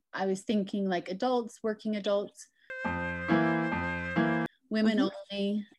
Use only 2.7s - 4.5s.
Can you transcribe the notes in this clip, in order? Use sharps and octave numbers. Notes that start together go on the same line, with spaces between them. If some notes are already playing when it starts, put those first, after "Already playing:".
Already playing: C5
F2
E3 A#3 E4
F2
E3 A#3 E4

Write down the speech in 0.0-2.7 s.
I was thinking like adults, working adults,